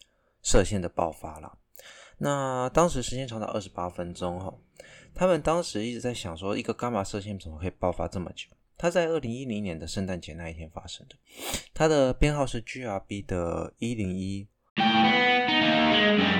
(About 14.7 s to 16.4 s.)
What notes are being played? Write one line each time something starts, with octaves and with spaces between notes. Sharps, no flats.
A2 G5
B3
D#4
A#3 D#4
G#3
F#2 G3